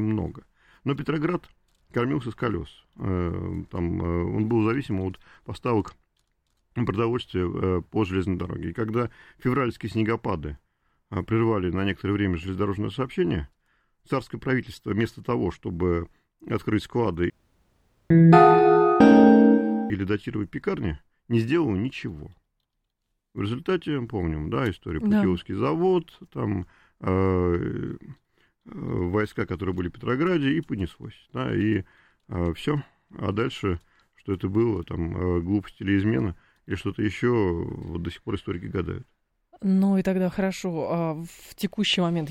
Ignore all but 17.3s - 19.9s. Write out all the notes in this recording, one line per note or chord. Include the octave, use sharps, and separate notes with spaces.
E3
F4 G#4 F5 F#5 A5 D#6
A3 C#4 D#4 A#4 G5